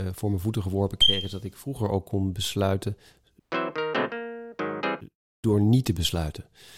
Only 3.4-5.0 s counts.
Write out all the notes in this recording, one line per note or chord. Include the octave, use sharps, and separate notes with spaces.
E3 F#3 C4 C5 E5
D#3 A#4
B2 D3 F#3 G#3 A3 C4
A#3
G#2 D#3 F#3
E3 G3 C4 G#4